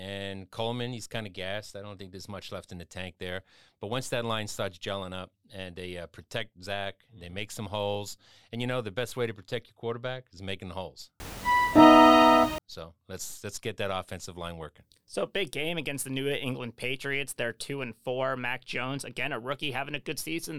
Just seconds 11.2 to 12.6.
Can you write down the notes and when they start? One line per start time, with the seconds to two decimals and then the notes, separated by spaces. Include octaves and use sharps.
11.44 B5
11.75 B3 D#4 D#5 E5 A#5